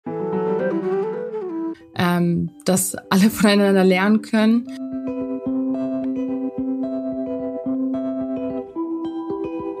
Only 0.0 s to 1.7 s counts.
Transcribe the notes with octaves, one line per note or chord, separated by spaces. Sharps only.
E3 A4
F#3
F#3
G3
G3 C5
E4
F#4
G4
A4
A3 B4
A4
F#4
E4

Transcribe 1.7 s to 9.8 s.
ähm, dass alle voneinander lernen können.